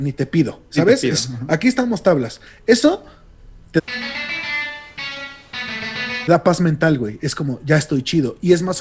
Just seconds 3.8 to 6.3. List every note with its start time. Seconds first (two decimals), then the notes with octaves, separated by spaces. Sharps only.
3.89 B3
4.03 C#4
4.16 D4
4.30 E4
4.44 D4
4.99 C#4
5.54 B3
5.69 A3
5.82 A3
5.96 B3
6.10 B3